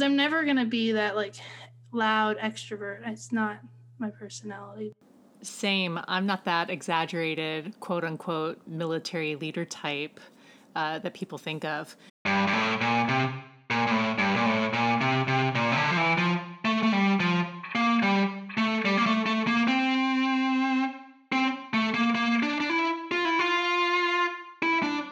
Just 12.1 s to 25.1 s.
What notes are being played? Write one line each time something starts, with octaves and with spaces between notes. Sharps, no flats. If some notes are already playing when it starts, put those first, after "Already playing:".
G2
G2
A2
A#2
C3
A#2
A#2
A2
G2
A#2
A2
A#2
C3
C3
A#2
C3
D3
F3
E3
F3
A3
A3
G3
F3
A#3
G3
A3
G3
A#3
A3
A3
A#3
C4
C4
A3
A#3
A#3
D4
D4
E4
F4
E4
F4
E4
D4